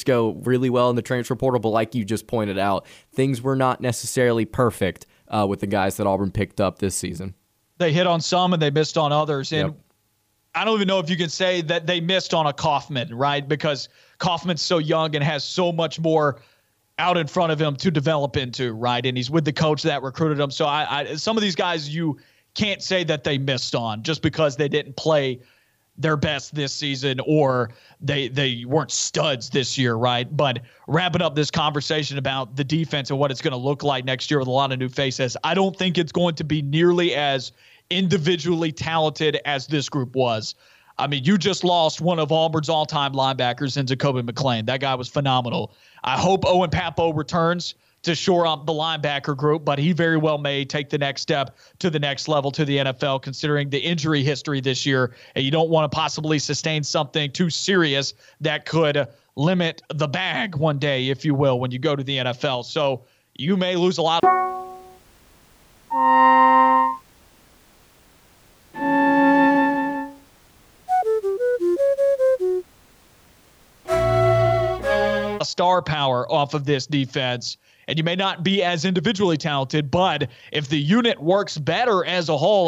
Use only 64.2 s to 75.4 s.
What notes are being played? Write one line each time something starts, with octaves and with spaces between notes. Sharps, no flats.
F#4
C4 A#5 C6
C#4 A5
F#5
A4
G4
B4
F4
C#5
C#5
C5
F#4
A#1 F#4 E5
G#3 C#5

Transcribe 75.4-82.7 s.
of star power off of this defense and you may not be as individually talented, but if the unit works better as a whole,